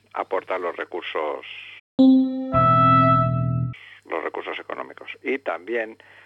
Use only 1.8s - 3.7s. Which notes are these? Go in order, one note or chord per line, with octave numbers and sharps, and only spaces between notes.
C4
E1 A2 E5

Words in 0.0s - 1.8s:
aporta los recursos,